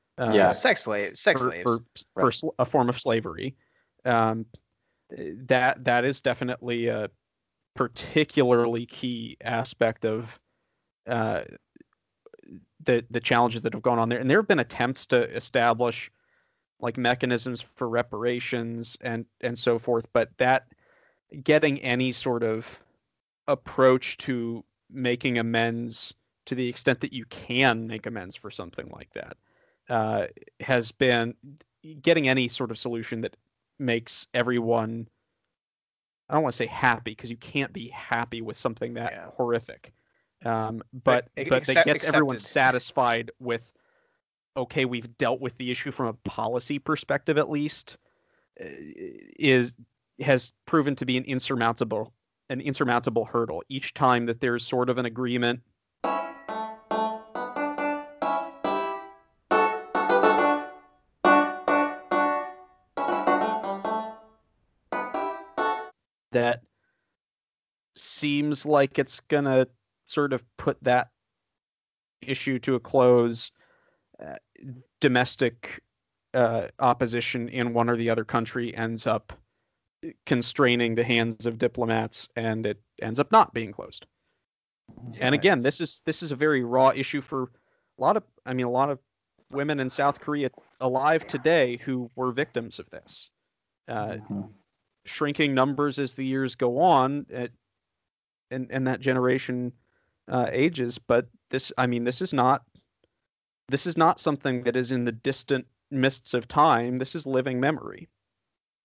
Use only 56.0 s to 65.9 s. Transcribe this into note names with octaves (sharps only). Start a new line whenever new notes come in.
C#4 E4
A3
A3
B3
D4
D4
C#4 E4
E4 G4
F#4 A4
F#4 A4
G4 B4
F#4 A4
D4 F#4
D4 F#4
D4 F#4
D4 F#4
C#4 E4
F#4
C#4 E4
D4 F#4
A3
G3
A3
B3
E4 G4
F#4 A4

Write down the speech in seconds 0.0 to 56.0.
uh, Yeah. sex slaves, sex for, slaves. for, for Right. a form of slavery. Um, that that is definitely a particularly key aspect of uh, the the challenges that have gone on there. And there have been attempts to establish like mechanisms for reparations and and so forth, but that getting any sort of approach to making amends to the extent that you can make amends for something like that uh, has been getting any sort of solution that makes everyone I don't want to say happy because you can't be happy with something that yeah. horrific. Um, but but, but that gets everyone satisfied with okay, we've dealt with the issue from a policy perspective at least uh, is has proven to be an insurmountable an insurmountable hurdle each time that there's sort of an agreement